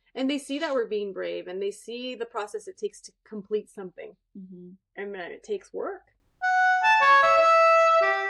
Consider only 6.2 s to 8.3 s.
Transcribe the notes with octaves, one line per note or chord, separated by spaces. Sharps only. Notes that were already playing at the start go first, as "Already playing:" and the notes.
F#5
A5
C#5
E5
E5
G4